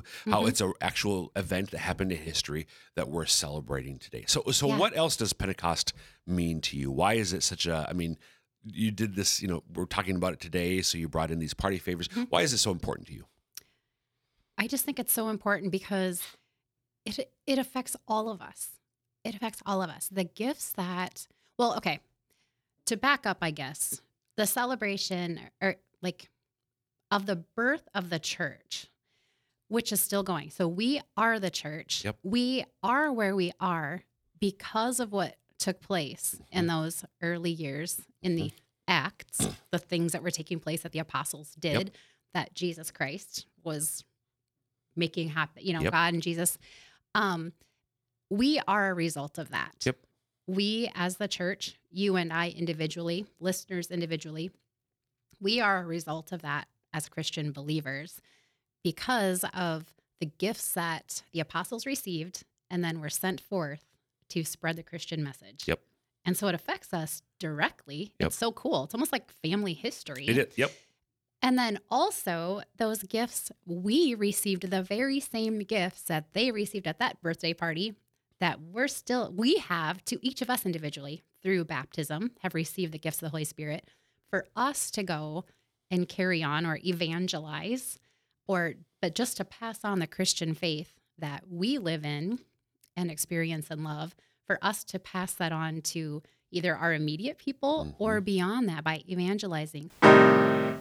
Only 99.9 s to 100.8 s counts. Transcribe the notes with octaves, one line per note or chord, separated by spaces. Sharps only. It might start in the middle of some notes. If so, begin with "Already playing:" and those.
A2 C3 D#3 G3 D#4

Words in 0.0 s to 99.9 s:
Mm-hmm. How it's an actual event that happened in history that we're celebrating today. So, so Yeah. what else does Pentecost mean to you? Why is it such a? I mean, you did this. You know, we're talking about it today, so you brought in these party favors. Mm-hmm. Why is it so important to you? I just think it's so important because it it affects all of us. It affects all of us. The gifts that well, okay. To back up, I guess, the celebration or like of the birth of the church, which is still going. So we are the church. Yep. We are where we are because of what took place in those early years in the acts, the things that were taking place that the apostles did, that Jesus Christ was making happen, you know, Yep. God and Jesus. Um, we are a result of that. Yep. We, as the church, you and I individually, listeners individually, we are a result of that as Christian believers because of the gifts that the apostles received and then were sent forth to spread the Christian message. Yep. And so it affects us directly. Yep. It's so cool. It's almost like family history. It is. Yep. And then also, those gifts, we received the very same gifts that they received at that birthday party that we're still, we have to each of us individually through baptism have received the gifts of the Holy Spirit for us to go and carry on or evangelize or, but just to pass on the Christian faith that we live in and experience and love for us to pass that on to either our immediate people mm-hmm. or beyond that by evangelizing.